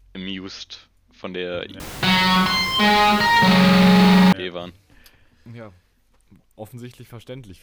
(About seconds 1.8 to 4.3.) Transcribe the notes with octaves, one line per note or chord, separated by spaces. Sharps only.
F#3
C6
G#3
A#4
F#3 G#3